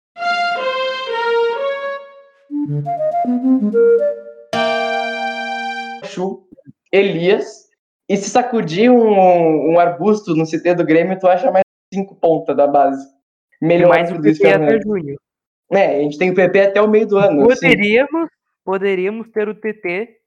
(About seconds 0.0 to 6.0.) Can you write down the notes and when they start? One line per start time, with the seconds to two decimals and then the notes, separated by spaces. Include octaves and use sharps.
0.20 F5
0.61 C5
1.12 A#4
1.59 C#5
2.51 D4
2.67 D3
2.86 F5
2.98 D#5
3.12 F5
3.26 B3
3.42 C4
3.60 G#3
3.73 A#4
3.99 D5
4.53 A#3 E5 G5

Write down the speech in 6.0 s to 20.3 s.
Chu, Elias. E se sacudir um, um arbusto no CT do Grêmio, tu acha mais cinco pontas da base. Melhor mais que o Luiz PP até Fernando. junho. É, a gente tem o PP até o meio do ano. assim. Poderíamos, ter o TT